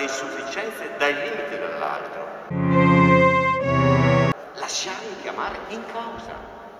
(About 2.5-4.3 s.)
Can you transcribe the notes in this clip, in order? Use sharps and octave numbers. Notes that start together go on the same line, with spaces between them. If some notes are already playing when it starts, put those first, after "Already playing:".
Already playing: F2 C#3 F3
C5
E2 C3 E3 C#5